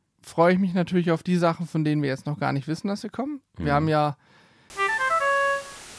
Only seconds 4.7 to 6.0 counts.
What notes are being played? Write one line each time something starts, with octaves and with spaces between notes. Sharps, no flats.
G4
A5
C5
E5
C#5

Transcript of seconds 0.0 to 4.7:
freue ich mich natürlich auf die Sachen, von denen wir jetzt noch gar nicht wissen, dass sie kommen. Wir haben ja